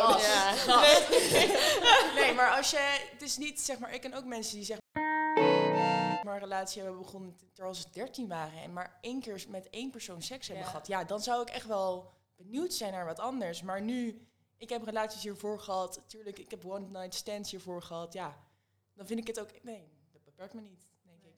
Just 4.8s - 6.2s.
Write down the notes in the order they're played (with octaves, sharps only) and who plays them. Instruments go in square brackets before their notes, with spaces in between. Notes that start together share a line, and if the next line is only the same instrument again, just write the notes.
[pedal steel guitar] D#4
[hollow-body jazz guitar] B1 D#3 A4 [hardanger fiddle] C#4 B4
[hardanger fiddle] F5 A5